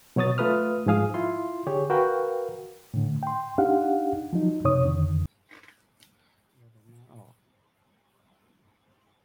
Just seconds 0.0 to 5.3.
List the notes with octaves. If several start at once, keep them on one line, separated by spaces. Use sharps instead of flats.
B2 F#3 C#5 D#6 A6
A3 F4 A4 B4 D#6 F6
G#2 F3 G#4 F5 D#6
E4 F4 C6
D3 G4 G#4 C#5
F#4 A#4 B4 F5 G5
A2 D3
G5 C6
D4 D#4 G4 F5 F#5
F3 F#3 D#4
F#2 C3 C#5 D#6
F2 D3 D#3